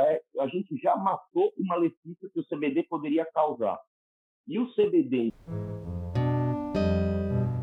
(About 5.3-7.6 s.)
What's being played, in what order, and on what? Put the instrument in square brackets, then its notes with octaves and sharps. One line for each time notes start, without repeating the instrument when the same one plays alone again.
[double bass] G#2 E3
F2
[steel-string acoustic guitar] B2 [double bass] D4
[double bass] F2 [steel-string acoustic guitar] G3 D#5
[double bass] G2 B2